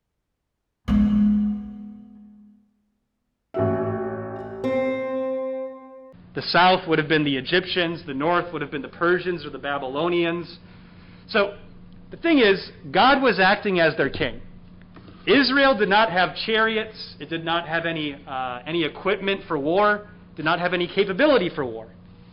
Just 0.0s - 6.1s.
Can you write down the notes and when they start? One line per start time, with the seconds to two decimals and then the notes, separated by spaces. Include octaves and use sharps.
0.88 G#3 B3
3.54 A1 F#4 E5
4.64 C4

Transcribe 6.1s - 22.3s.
The south would have been the Egyptians, the north would have been the Persians or the Babylonians. So the thing is, God was acting as their king. Israel did not have chariots, it did not have any, uh, any equipment for war, did not have any capability for war.